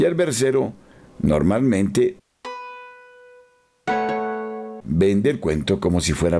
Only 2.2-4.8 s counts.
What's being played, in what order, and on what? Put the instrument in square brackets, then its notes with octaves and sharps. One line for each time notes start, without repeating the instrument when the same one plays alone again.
[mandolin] B4
[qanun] A3 B4 C#5 [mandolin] F#5
[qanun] C#5